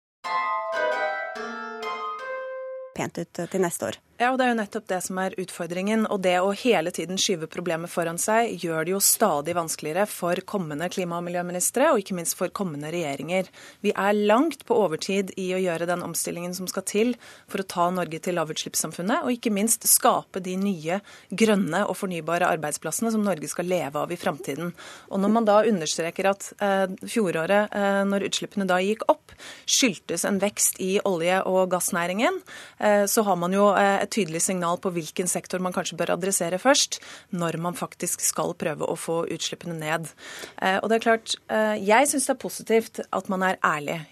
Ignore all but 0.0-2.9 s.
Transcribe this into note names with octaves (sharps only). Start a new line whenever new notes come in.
E5 A5 C6 D#6
D#4 G#4 B4 C5
E5 F#5 G5
A#3 A4
C6 D#6
C5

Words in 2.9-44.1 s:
pent ut eh, til neste år. Ja, og Det er jo nettopp det som er utfordringen. Og det å hele tiden skyve problemet foran seg gjør det jo stadig vanskeligere for kommende klima- og miljøministre, og ikke minst for kommende regjeringer. Vi er langt på overtid i å gjøre den omstillingen som skal til for å ta Norge til lavutslippssamfunnet, og ikke minst skape de nye grønne og fornybare arbeidsplassene som Norge skal leve av i framtiden. Og når man da understreker at eh, fjoråret, eh, når utslippene da gikk opp, skyldtes en vekst i olje- og gassnæringen, eh, så har man jo eh, et tydelig signal på hvilken sektor man kanskje bør adressere først, når man faktisk skal prøve å få utslippene ned. Eh, og det er klart, eh, Jeg syns det er positivt at man er ærlig.